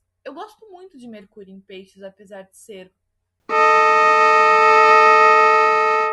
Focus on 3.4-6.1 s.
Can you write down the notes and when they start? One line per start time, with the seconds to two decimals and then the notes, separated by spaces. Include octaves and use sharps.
3.51 A4 D#5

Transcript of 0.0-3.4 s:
eu gosto muito de Mercúrio em Peixes, apesar de ser